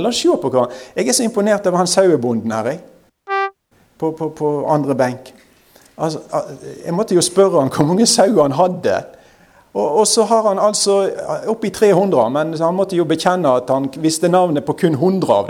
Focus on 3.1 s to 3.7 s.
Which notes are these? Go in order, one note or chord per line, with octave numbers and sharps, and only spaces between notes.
G4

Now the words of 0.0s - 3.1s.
La oss se på hverandre. Jeg er så imponert over han sauebonden her, jeg.